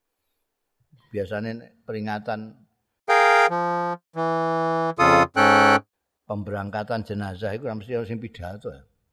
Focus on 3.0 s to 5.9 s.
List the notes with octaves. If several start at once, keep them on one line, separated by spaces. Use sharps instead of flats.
G#4 A#4 F5 G5
F3
E3
F2 C#3 F4 A4 D#6
G#2 C#4 A4 G5 F#6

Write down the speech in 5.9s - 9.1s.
pemberangkatan jenazah itu mesti harus pidato ya.